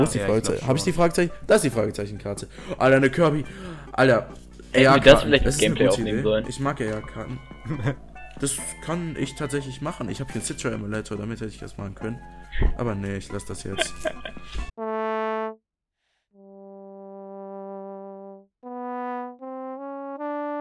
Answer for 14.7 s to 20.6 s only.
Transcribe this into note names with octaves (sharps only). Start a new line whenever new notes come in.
A3
G3
B3
C4
C#4
D4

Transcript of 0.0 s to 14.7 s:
Wo ist die Ja, ich Fragezeichen? Habe ich die Fragezeichen? Das ist die Fragezeichenkarte. Alter, eine Kirby. Alter. AR-Karten. das vielleicht eine Gameplay aufnehmen Idee. sollen? Ich mag AR-Karten. Das kann ich tatsächlich machen. Ich habe hier einen Citra Emulator, damit hätte ich das machen können. Aber nee, ich lasse das jetzt.